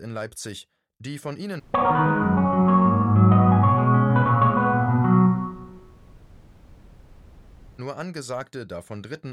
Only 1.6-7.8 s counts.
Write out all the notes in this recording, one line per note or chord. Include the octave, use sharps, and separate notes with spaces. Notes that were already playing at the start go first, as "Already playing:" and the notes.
B3 C#5
A#4
D#3
B4
G#3
F#2
C#4
F#3
A#3 C#5
G#2
G#2
F#3
B3 D#5
G#2 G#5
B2 C#5
G#3
C#4
B2
B4
A#2 C#5
G#3 C#5
B3 B4
A#2
B2
F#3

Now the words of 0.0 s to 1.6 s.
in Leipzig. Die von Ihnen